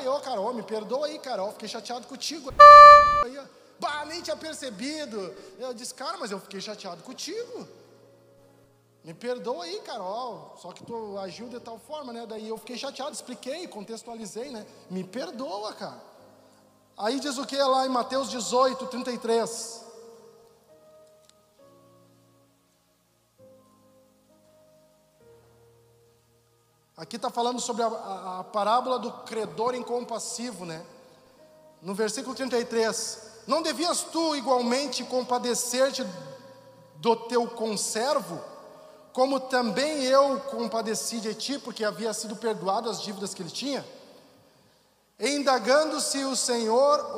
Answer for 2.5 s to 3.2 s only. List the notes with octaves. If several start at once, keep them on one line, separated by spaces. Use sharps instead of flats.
D5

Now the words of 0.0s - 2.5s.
e ô Carol, me perdoa aí, Carol, fiquei chateado contigo